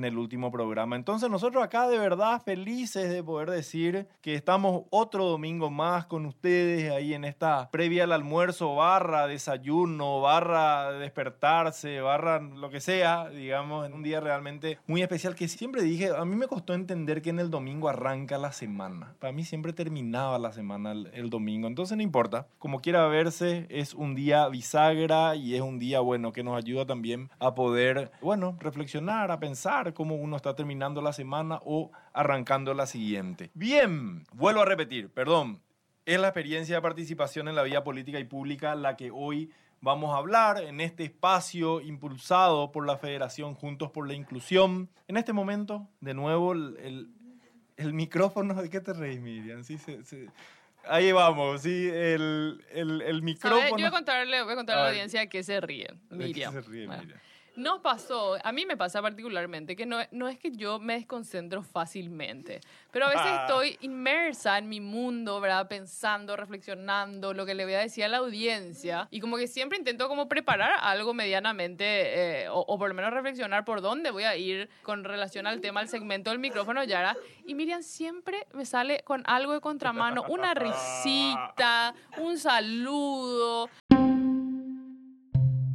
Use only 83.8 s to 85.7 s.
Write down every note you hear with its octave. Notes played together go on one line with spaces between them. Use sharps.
C4
C3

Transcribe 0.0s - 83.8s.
el último programa. Entonces nosotros acá de verdad felices de poder decir que estamos otro domingo más con ustedes ahí en esta previa al almuerzo, barra desayuno, barra despertarse, barra lo que sea, digamos, en un día realmente muy especial que siempre dije, a mí me costó entender que en el domingo arranca la semana. Para mí siempre terminaba la semana el, domingo. Entonces no importa, como quiera verse, es un día bisagra y es un día bueno que nos ayuda también a poder, bueno, reflexionar, a pensar cómo uno está terminando la semana o arrancando la siguiente. Bien, vuelvo a repetir, perdón. Es la experiencia de participación en la vida política y pública la que hoy vamos a hablar en este espacio impulsado por la Federación Juntos por la Inclusión. En este momento, de nuevo, el, el, el micrófono, ¿de qué te reís, Miriam? Sí, se, se- Ahí vamos, sí, el, el, micrófono... Yo voy a contarle, voy a contarle a A la audiencia qué se ¿De qué Miriam. se ríe, Bueno, Miriam? Nos pasó, a mí me pasa particularmente, que no, no es que yo me desconcentro fácilmente, pero a veces Ah. estoy inmersa en mi mundo, ¿verdad? Pensando, reflexionando, lo que le voy a decir a la audiencia, y como que siempre intento como preparar algo medianamente, eh, o, o por lo menos reflexionar por dónde voy a ir con relación al tema, al segmento del micrófono, Yara. Y Miriam siempre me sale con algo de contramano, una risita, un saludo,